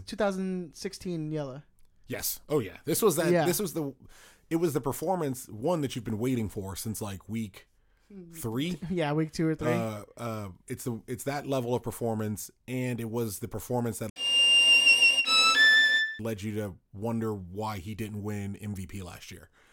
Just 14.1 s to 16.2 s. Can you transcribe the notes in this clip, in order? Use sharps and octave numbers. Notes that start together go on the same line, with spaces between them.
F7
E6
A6